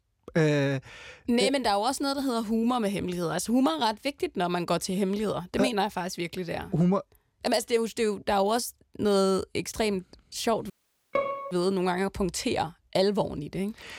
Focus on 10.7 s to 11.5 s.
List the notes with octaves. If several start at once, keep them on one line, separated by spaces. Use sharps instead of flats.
C#5